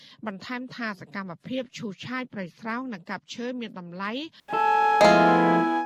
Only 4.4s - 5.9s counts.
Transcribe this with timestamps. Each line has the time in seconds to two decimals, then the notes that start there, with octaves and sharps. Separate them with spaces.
4.53 A4 G#5
5.01 F3 G#3 A3 B3 E4 F4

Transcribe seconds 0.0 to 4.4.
បន្ថែមថាសកម្មភាពឈូសឆាយព្រៃស្រោងនិងកាប់ឈើមានតម្លៃ